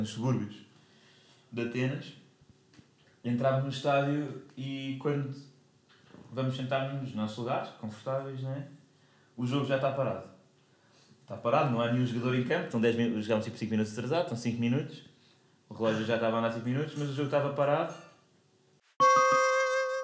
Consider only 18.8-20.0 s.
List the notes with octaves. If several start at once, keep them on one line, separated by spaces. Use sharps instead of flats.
C5 C#6
D#6
D#6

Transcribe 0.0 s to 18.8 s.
nos subúrbios de Atenas. Entramos no estádio e quando vamos sentar-nos nos nossos lugares, confortáveis, não é? O jogo já está parado. Está parado, não há nenhum jogador em campo, estão 10 minutos, jogámos tipo 5 minutos atrasados, estão 5 minutos. O relógio já estava a andar 5 minutos, mas o jogo estava parado.